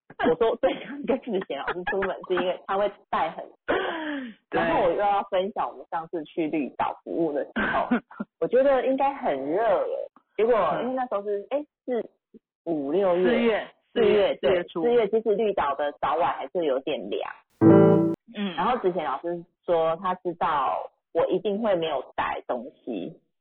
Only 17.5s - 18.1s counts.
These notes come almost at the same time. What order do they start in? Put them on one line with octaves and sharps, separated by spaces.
A2 E3 G3